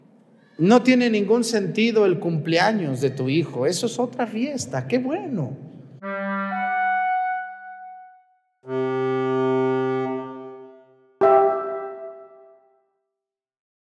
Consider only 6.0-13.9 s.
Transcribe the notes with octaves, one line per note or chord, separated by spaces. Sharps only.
G3
F#5
C3
G4 E5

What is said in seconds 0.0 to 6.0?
no tiene ningún sentido el cumpleaños de tu hijo, eso es otra fiesta, qué bueno.